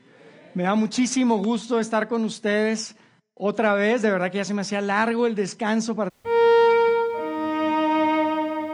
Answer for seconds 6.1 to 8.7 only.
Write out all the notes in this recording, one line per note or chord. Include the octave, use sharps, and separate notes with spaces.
A#4
D#4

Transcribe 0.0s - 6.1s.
Me da muchísimo gusto estar con ustedes otra vez, de verdad que ya se me hacía largo el descanso para